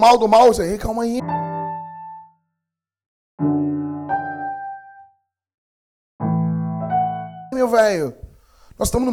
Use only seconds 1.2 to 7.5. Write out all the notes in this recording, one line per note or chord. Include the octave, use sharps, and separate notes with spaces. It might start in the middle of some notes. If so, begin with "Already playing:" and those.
Already playing: G2 E3
A5
F#2 D3
G5
A2 E3
E5
F#5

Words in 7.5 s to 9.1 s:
meu velho. Nós estamos no